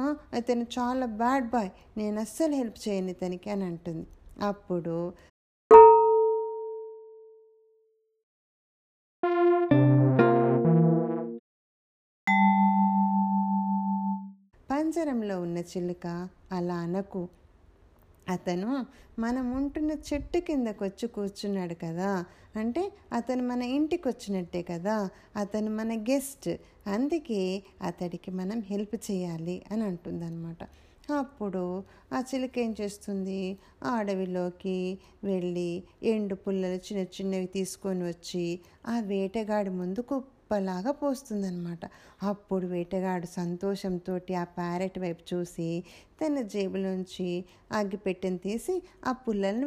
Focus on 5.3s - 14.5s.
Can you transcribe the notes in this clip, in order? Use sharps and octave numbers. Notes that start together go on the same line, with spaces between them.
A4 A#5
F4
C3 D4
A#3 F4
E3
G3 A5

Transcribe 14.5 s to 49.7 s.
పంజరంలో ఉన్న చిలుక అలా అనకు. అతను మనం ఉంటున్న చెట్టు కిందకు వచ్చి కూర్చున్నాడు కదా. అంటే అతను మన ఇంటికి వచ్చినట్టే కదా. అతను మన గెస్ట్. అందుకే అతడికి మనం హెల్ప్ చేయాలి అని అంటుందన్నమాట. అప్పుడు ఆ చిలుక ఏం చేస్తుంది? ఆ అడవిలోకి వెళ్ళి ఎండు పుల్లలు చిన్న చిన్నవి తీసుకొని వచ్చి ఆ వేటగాడి ముందు కుప్పలాగా పోస్తుందన్నమాట. అప్పుడు వేటగాడు సంతోషంతో ఆ ప్యారెట్ వైపు చూసి తన జేబులోంచి అగ్గిపెట్టెను తీసి ఆ పుల్లలను